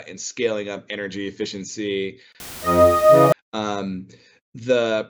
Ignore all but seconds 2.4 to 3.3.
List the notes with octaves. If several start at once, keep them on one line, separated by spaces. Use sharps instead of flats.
F2 D#5
C#3 E3